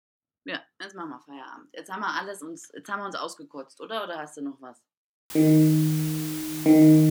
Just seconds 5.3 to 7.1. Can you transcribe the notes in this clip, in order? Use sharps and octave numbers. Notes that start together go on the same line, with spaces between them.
D#3
D#3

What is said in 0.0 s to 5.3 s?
Ja, jetzt machen wir Feierabend. Jetzt haben wir alles uns, jetzt haben wir uns ausgekotzt, oder? Oder hast du noch was?